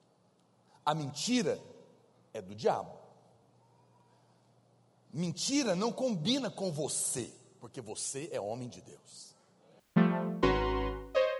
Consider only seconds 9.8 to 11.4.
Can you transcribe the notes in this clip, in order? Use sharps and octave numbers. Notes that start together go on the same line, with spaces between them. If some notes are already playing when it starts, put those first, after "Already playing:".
F3 G3 A3
G#1 C#4 F#4 B4 A#5 C6
C5 C#5 D#5